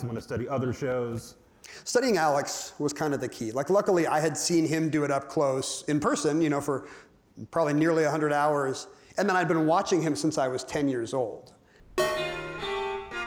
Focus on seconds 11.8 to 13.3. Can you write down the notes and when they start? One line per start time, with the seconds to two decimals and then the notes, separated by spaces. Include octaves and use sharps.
11.98 A#2 D3 A3 F#4 D#5
12.16 D#2 F4
12.58 G#3 A3 G4
13.11 A#3 F4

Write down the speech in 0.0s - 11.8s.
I'm going to study other shows. Studying Alex was kind of the key. Like, luckily, I had seen him do it up close in person, you know, for probably nearly 100 hours. And then I'd been watching him since I was 10 years old.